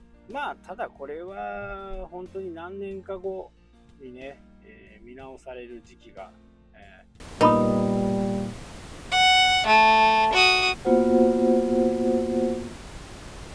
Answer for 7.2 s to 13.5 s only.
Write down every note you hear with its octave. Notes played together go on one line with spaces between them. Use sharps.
A#2 G3 B3 D#4 A#4 B5 D#6
F#5
A3
F#4 D#6
A#3 B3 F4 F#4 C5 F#5